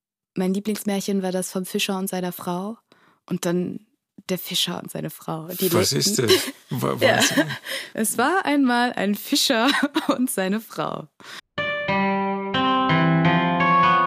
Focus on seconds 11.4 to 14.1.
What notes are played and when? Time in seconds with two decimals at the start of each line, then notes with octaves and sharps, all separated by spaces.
11.58 D5
11.88 G3
12.54 C4
12.89 E3
13.25 F3
13.60 C#5
13.83 B3